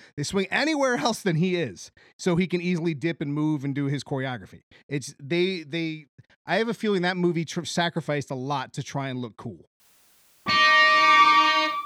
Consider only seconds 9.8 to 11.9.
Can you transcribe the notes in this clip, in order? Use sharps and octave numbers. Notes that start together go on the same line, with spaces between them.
D#4 D6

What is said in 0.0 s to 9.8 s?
They swing anywhere else than he is, so he can easily dip and move and do his choreography. It's they they. I have a feeling that movie tr- sacrificed a lot to try and look cool.